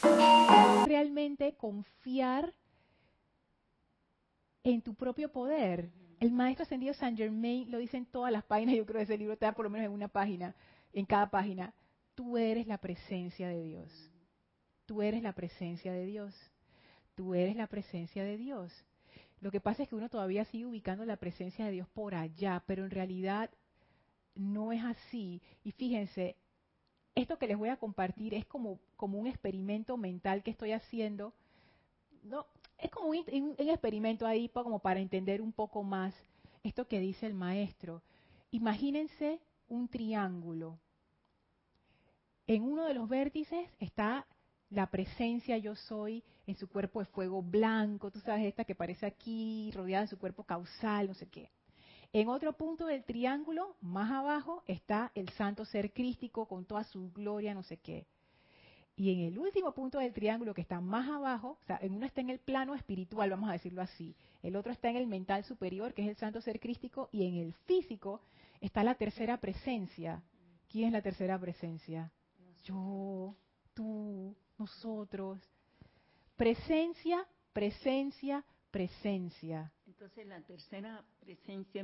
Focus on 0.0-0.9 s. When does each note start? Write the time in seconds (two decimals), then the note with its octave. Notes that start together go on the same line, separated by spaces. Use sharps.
0.03 A#3 E4 D5
0.20 A#5
0.49 G#3 B3 G#4